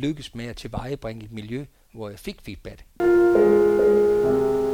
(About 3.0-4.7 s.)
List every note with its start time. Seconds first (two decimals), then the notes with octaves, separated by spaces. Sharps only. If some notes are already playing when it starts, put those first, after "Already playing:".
Already playing: F4 A#4
3.35 G#3
3.79 G#3
4.23 C3